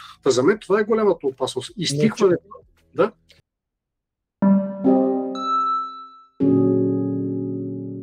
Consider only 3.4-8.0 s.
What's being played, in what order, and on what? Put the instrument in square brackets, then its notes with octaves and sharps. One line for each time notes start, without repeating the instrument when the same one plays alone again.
[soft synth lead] G3
[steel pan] C4 G4 D#5
[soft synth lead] E6
[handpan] A#2 D3 F#3 C#4 D4 G#4